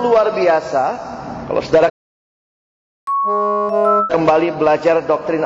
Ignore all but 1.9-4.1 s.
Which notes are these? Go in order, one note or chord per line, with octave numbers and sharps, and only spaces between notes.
C#6
G#3
G#3 E5
E6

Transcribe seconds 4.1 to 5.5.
kembali belajar doktrin